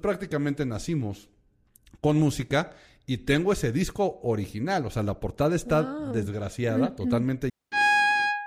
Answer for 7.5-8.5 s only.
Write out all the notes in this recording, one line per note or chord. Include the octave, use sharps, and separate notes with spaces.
G#5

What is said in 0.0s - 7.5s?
prácticamente nacimos con música y tengo ese disco original, o sea, la portada está Wow. desgraciada, totalmente